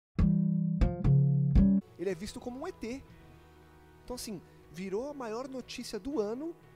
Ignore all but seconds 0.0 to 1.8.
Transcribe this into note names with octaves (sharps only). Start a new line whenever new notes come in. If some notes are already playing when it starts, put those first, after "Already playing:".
E3 G3
F3
C#3 F3
G3 C#4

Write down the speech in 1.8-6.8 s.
ele é visto como um ET. Então assim, virou a maior notícia do ano